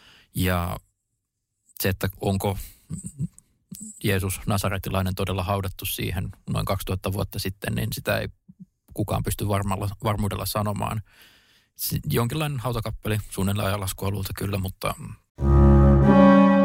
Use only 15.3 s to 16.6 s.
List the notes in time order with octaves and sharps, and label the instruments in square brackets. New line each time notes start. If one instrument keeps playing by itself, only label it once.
[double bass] C#2 G#2
G3 C#4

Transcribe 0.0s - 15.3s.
Ja se, että onko Jeesus Nasaretilainen todella haudattu siihen noin 2000 vuotta sitten, niin sitä ei kukaan pysty varmalla, varmuudella sanomaan jonkinlainen hautakappeli suunnilleen ajalaskualueelta kyllä, mutta,